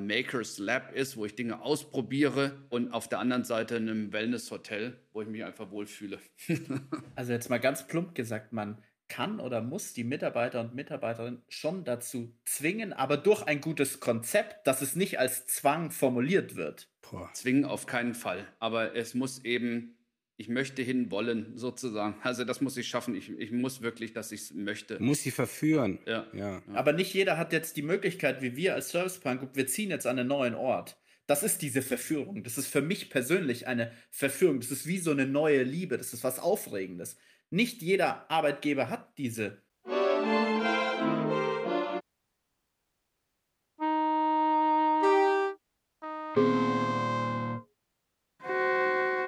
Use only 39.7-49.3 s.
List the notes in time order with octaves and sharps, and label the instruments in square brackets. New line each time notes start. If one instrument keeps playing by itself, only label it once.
[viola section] B3 D4 F#4 G4 C#5 E5
A3 A#3 D4 A5 C6
E4 A#4 C5 F5 G5
D#3 A3 C4 E4 F4
G4 A4 A#4 C5
F#3 D4 F4
[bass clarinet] D#4
[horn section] G4
[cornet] D#4
[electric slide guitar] A#2 D#3 [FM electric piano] B3 C4 [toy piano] G#4 [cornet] C5
[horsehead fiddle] F#4 C5